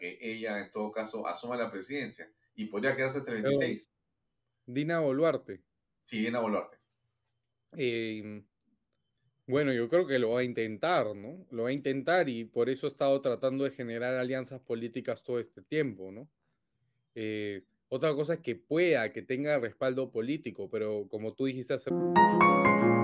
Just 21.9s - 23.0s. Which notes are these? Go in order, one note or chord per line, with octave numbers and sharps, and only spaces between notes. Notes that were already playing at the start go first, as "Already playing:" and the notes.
Already playing: F3 C4
F3
G#3 A#5 A#6
F3
C#6 C#7
C#4
G#3 C6 C7
A#2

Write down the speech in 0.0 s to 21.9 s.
que ella, en todo caso, asuma la presidencia y podría quedarse hasta el 26. Dina Boluarte. Sí, Dina Boluarte. Eh, bueno, yo creo que lo va a intentar, ¿no? Lo va a intentar y por eso ha estado tratando de generar alianzas políticas todo este tiempo, ¿no? Eh, otra cosa es que pueda, que tenga respaldo político, pero como tú dijiste hace